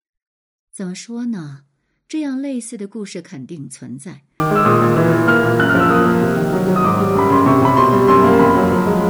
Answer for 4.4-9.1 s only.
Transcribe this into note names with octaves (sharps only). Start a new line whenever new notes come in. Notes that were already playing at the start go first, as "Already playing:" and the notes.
Already playing: D#3 D6
G#3 E6
A#2 D#6
A#2
E3
E3
A#3 F6
A#2
F#2 F#6
F6
F3 E6
A#3 D#6
A#3
C3
D#3
F#3
F#3
D#6
G#2 D6
G3
F#2 B5
C#3 C6
C3 C#6
C3 B5
B2 C6
G3
F#2 C6
A#3
F2 B5
F#3
F3
G#3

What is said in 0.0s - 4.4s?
怎么说呢？这样类似的故事肯定存在，